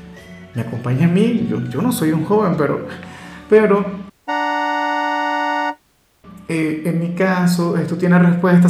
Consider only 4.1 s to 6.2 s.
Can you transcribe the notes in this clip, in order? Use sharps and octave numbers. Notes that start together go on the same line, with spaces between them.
D4 F#5 A#5